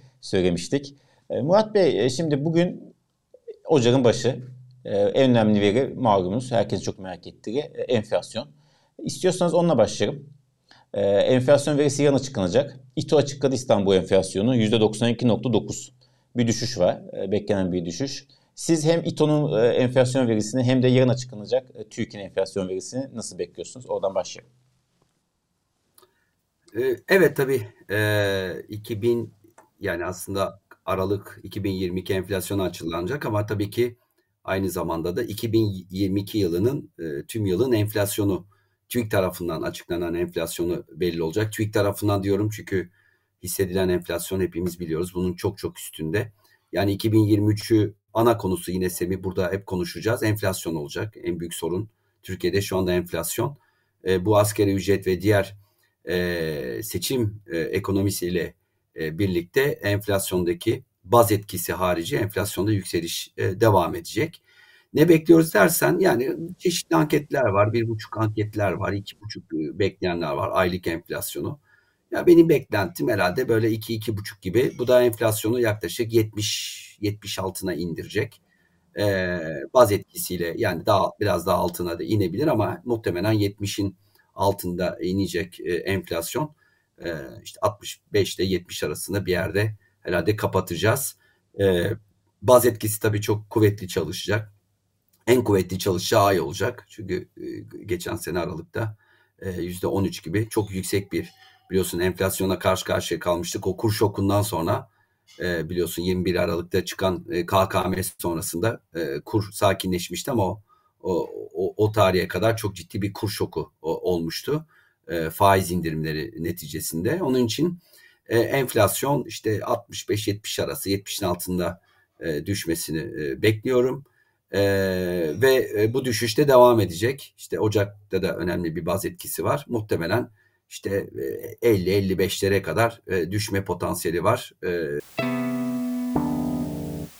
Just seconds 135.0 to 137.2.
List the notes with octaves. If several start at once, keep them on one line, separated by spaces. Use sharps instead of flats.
C3 B3 E5
F#1 D#2 D4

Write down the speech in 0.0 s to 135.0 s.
Söylemiştik. E, Murat Bey, e, şimdi bugün Ocak'ın başı. E, en önemli veri malumunuz. Herkes çok merak ettiği enflasyon. İstiyorsanız onunla başlayalım. Enflasyon verisi yarın açıklanacak. İTO açıkladı İstanbul enflasyonu %92.9. Bir düşüş var. Beklenen bir düşüş. Siz hem İTO'nun e, enflasyon verisini hem de yarın açıklanacak e, TÜİK'in enflasyon verisini nasıl bekliyorsunuz? Oradan başlayalım. E, evet tabii e, 2000 yani aslında Aralık 2022 enflasyonu açıklanacak ama tabii ki aynı zamanda da 2022 yılının e, tüm yılın enflasyonu TÜİK tarafından açıklanan enflasyonu belli olacak. TÜİK tarafından diyorum çünkü hissedilen enflasyon hepimiz biliyoruz. Bunun çok çok üstünde. Yani 2023'ü ana konusu yine Semi burada hep konuşacağız. Enflasyon olacak. En büyük sorun Türkiye'de şu anda enflasyon. E, bu askeri ücret ve diğer e, seçim e, ekonomisiyle e, birlikte enflasyondaki baz etkisi harici enflasyonda yükseliş e, devam edecek. Ne bekliyoruz dersen yani çeşitli anketler var. Bir buçuk anketler var. iki buçuk e, bekleyenler var. Aylık enflasyonu. Ya benim beklentim herhalde böyle 2 buçuk gibi. Bu da enflasyonu yaklaşık 70 70 altına indirecek. Ee, baz etkisiyle yani daha biraz daha altına da inebilir ama muhtemelen 70'in altında inecek e, enflasyon. E, işte 65 ile 70 arasında bir yerde herhalde kapatacağız. E, baz etkisi tabii çok kuvvetli çalışacak. En kuvvetli çalışacağı ay olacak. Çünkü e, geçen sene Aralık'ta e, %13 gibi çok yüksek bir biliyorsun enflasyona karşı karşıya kalmıştık. O kur şokundan sonra e, biliyorsun 21 Aralık'ta çıkan e, KKM sonrasında e, kur sakinleşmişti ama o, o, o, o tarihe kadar çok ciddi bir kur şoku o, olmuştu. E, faiz indirimleri neticesinde. Onun için e, enflasyon işte 65-70 arası 70'in altında e, düşmesini e, bekliyorum. E, ve e, bu düşüşte devam edecek. İşte Ocak'ta da önemli bir baz etkisi var. Muhtemelen işte 50-55'lere e, kadar e, düşme potansiyeli var. E,